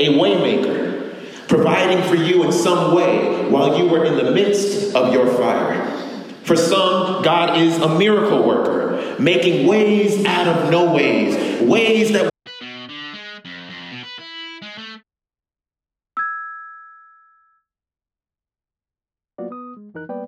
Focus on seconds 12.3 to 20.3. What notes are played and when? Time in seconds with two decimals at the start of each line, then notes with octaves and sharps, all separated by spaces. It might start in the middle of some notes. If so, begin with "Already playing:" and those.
12.47 B4
12.61 B2
12.89 D3
13.13 G#3
13.45 F2
13.70 F2
13.91 B2
14.03 B4
14.19 E4
14.62 G#3
14.78 A3
16.17 E6 G#6
19.38 F#3 A#3 B3 F4 F#4 D5
19.50 B3 D#6
19.77 G#3
19.94 F2 E3 D#4 A#4 F#6
20.09 G3 A#3 B3 B4 D5 G5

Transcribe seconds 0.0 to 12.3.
a waymaker, providing for you in some way while you were in the midst of your fire. For some, God is a miracle worker, making ways out of no ways, ways that